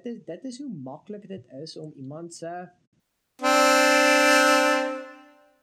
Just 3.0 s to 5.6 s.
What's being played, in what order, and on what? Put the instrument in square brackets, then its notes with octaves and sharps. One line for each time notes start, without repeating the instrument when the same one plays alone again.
[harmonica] C4 D4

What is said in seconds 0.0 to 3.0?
is dit is hoe maklik dit is om iemand se